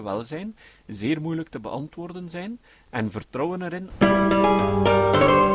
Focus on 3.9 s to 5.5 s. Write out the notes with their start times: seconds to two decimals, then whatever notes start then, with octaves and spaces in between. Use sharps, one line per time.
4.02 G3 E4
4.31 G3
4.44 G#4
4.59 G2
4.86 G3 A#4
5.13 D3 C5
5.21 C#5
5.28 C5